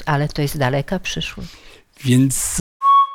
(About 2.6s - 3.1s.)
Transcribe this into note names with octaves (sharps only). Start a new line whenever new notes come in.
C#6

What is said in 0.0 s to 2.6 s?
ale to jest daleka przyszłość. Więc